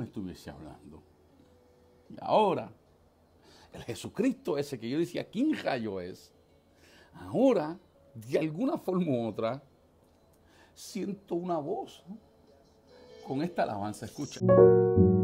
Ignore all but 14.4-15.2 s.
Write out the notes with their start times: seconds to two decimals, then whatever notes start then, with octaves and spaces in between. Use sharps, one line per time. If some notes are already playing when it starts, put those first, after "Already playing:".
Already playing: A#2 F#3
14.49 C#5
14.57 F#4 A#4
14.96 G#2 F#3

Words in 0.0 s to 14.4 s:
estuviese hablando. Y ahora el Jesucristo ese que yo decía, ¿quién rayo es? Ahora, de alguna forma u otra, siento una voz con esta alabanza. Escucha,